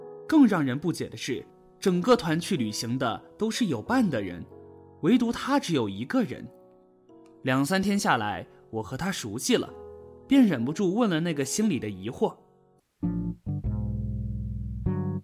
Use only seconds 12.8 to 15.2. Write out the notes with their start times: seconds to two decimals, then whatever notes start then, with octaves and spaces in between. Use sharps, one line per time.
13.03 A1 F3 D4
13.46 G2 D3
13.64 B1 G#2
14.86 G2 D3 F#3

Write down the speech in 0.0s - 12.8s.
更让人不解的是，整个团去旅行的都是有伴的人。唯独她只有一个人。两三天下来，我和她熟悉了，便忍不住问了那个心里的疑惑：